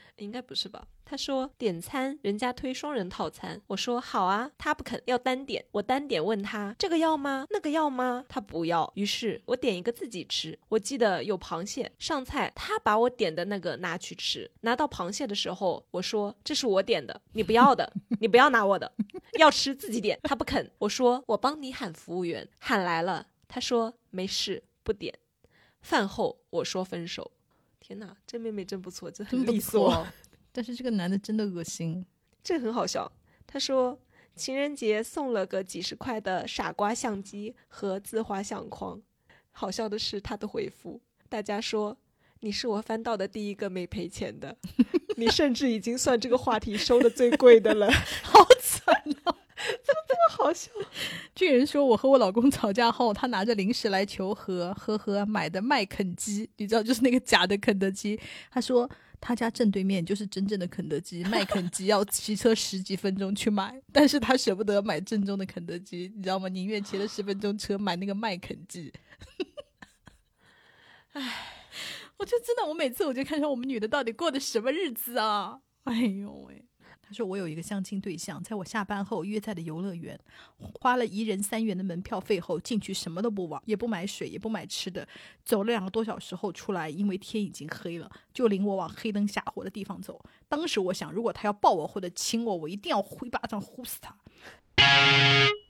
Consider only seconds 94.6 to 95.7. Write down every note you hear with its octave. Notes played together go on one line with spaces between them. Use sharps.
G#4 F5